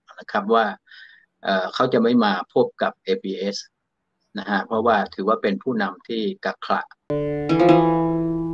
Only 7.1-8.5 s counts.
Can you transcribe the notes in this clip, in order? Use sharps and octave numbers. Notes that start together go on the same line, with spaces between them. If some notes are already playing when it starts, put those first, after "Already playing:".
Already playing: D3
E3
F3
E3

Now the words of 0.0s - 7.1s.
นะครับว่า เขาจะไม่มาพบกับ MBS นะฮะเพราะว่าถือว่าเป็นผู้นำที่กักขฬะ